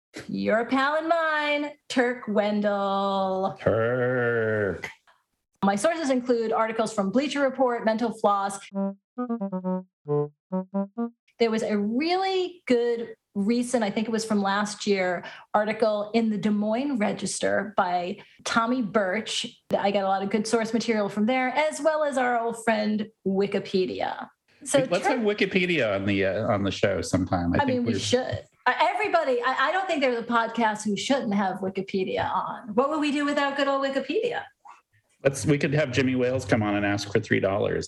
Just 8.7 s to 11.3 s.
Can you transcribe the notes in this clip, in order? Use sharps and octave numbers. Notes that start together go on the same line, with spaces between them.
G3
B3
A#3
G3
F#3
F#3
D3
F#3
G3
A#3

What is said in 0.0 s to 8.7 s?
your pal and mine, Turk Wendell. Turk. My sources include articles from Bleacher Report, Mental Floss.